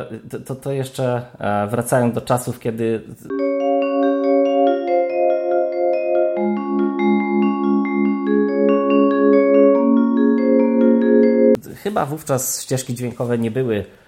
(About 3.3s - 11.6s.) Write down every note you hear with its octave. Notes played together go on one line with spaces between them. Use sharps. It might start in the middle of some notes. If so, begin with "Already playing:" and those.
Already playing: C#4 G4
C#5
F5
C#4
G4
C#5
F5
F4
C5
D#5
F4
F4
C5
D#5
F4
G#3
C#4
F4
G#3
G#3
C#4
F4
G#3
C#4
G#4
C#5
C#4
C#4
G#4
C#5
C#4
A#3
F4
G#4
C5
A#3
F4
G#4
C5